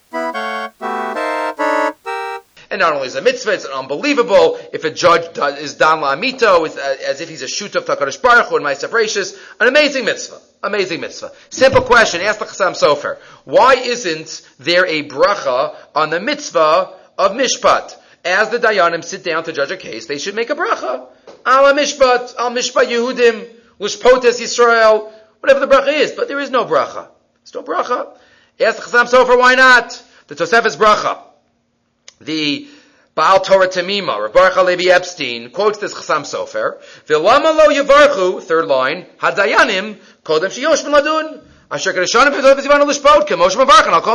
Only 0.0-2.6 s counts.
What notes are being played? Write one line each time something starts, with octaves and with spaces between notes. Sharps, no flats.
B3 E4 B5
A3 C#5 F5 F#5 C#6 G6
A3 B3 F#4 G4 E5
D#4 A#4 C5 E5 F5 A5
D4 D#4 A4 C#5 B5
G4 A#4 E6